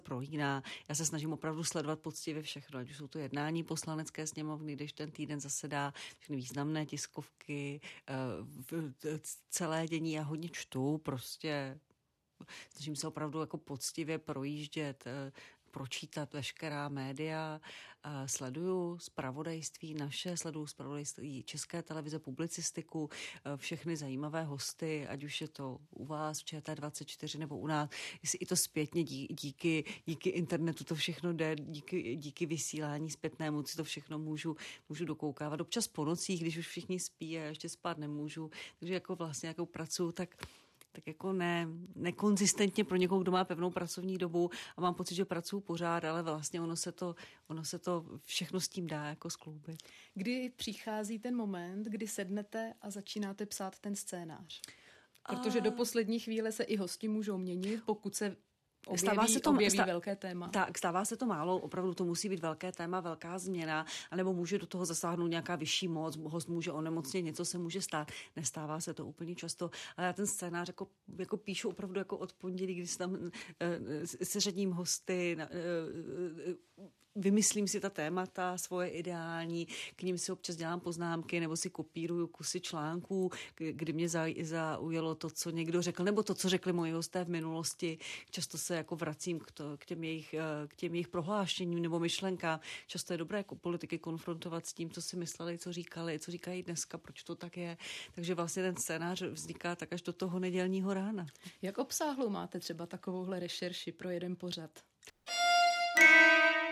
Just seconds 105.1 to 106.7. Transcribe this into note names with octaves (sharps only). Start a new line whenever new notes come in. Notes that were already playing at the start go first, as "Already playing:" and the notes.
F5
D#4 E4 B6 C#7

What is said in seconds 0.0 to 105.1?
prolíná. Já se snažím opravdu sledovat poctivě všechno, ať už jsou to jednání poslanecké sněmovny, když ten týden zasedá, všechny významné tiskovky, eh, celé dění já hodně čtu, prostě snažím se opravdu jako poctivě projíždět pročítat veškerá média, sleduju zpravodajství naše, sleduju zpravodajství České televize, publicistiku, e, všechny zajímavé hosty, ať už je to u vás v ČT24 nebo u nás, jestli i to zpětně díky, díky internetu to všechno jde, díky, díky vysílání zpětnému si to všechno můžu, můžu dokoukávat. Občas po nocích, když už všichni spí a ještě spát nemůžu, takže jako vlastně jako pracuji, tak tak jako ne, nekonzistentně pro někoho, kdo má pevnou pracovní dobu a mám pocit, že pracuji pořád, ale vlastně ono se to, ono se to všechno s tím dá jako skloubit. Kdy přichází ten moment, kdy sednete a začínáte psát ten scénář? Protože do poslední chvíle se i hosti můžou měnit, pokud se objeví, stává se to, objeví stá, velké téma. Tak, stává se to málo, opravdu to musí být velké téma, velká změna, anebo může do toho zasáhnout nějaká vyšší moc, host může onemocnit, něco se může stát. Nestává se to úplně často, ale já ten scénář jako, jako píšu opravdu jako od pondělí, když tam uh, se řadím hosty, uh, vymyslím si ta témata svoje ideální, k ním si občas dělám poznámky nebo si kopíruju kusy článků, kdy mě zaujalo to, co někdo řekl, nebo to, co řekli moji hosté v minulosti. Často se jako vracím k, to, k, těm, jejich, eh, k těm jejich prohlášením nebo myšlenkám. Často je dobré jako politiky konfrontovat s tím, co si mysleli, co říkali, co říkají dneska, proč to tak je. Takže vlastně ten scénář vzniká tak až do toho nedělního rána. Jak obsáhlou máte třeba takovouhle rešerši pro jeden pořad?